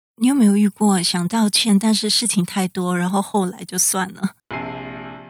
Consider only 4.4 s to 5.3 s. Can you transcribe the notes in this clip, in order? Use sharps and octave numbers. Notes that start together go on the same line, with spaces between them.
A#1 C3 G#5 A5 C7 D#7